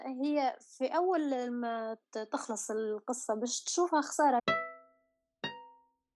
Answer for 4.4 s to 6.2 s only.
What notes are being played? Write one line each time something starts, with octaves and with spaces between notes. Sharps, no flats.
E5
A#5